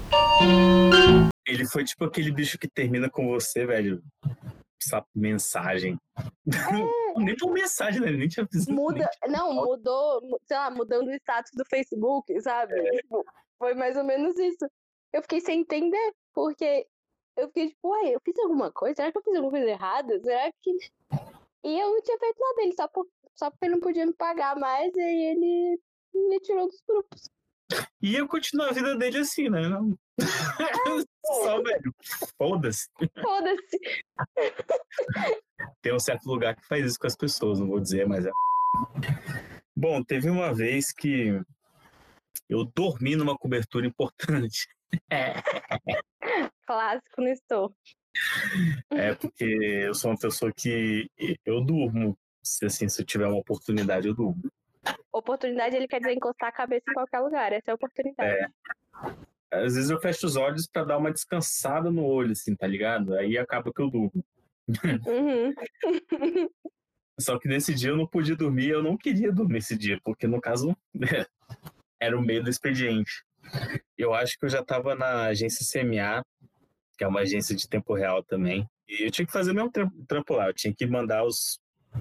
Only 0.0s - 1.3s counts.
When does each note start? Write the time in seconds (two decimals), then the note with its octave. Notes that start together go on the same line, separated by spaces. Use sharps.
0.13 D5 A#5
0.40 F#3 F4
0.92 F#4 F6 G6
1.07 A1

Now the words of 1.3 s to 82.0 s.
Ele foi tipo aquele bicho que termina com você, velho. Essa mensagem. É. nem por mensagem, né? Nem tinha visto. Muda, não, mudou, sei lá, mudando o status do Facebook, sabe? É. Tipo, foi mais ou menos isso. Eu fiquei sem entender, porque eu fiquei tipo, uai, eu fiz alguma coisa? Será que eu fiz alguma coisa errada? Será que. E eu não tinha feito nada dele, só, por, só porque ele não podia me pagar mais, e aí ele me tirou dos grupos. E eu continuo a vida dele assim, né? Não... Só, velho. Foda-se. Foda-se. Tem um certo lugar que faz isso com as pessoas, não vou dizer, mas é. Bom, teve uma vez que eu dormi numa cobertura importante. É. Clássico, não estou. É porque eu sou uma pessoa que eu durmo. Se, assim, se eu tiver uma oportunidade, eu durmo. Oportunidade, ele quer dizer encostar a cabeça em qualquer lugar. Essa é a oportunidade. É. Às vezes eu fecho os olhos para dar uma descansada no olho, assim, tá ligado? Aí acaba que eu durmo. Uhum. Só que nesse dia eu não podia dormir, eu não queria dormir esse dia, porque no caso era o meio do expediente. Eu acho que eu já estava na agência CMA, que é uma agência de tempo real também, e eu tinha que fazer o meu trampo lá, eu tinha que mandar os,